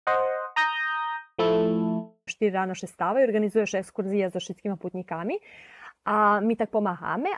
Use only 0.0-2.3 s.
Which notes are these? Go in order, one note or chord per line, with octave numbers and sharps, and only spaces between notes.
C5 D#5 F#5
A#5 D#6 G6 A#6
F3 A3 E4 A4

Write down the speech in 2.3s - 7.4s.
4 рано ще става і організуєш екскурзія з všetkými putnikami a mi tak pomáhame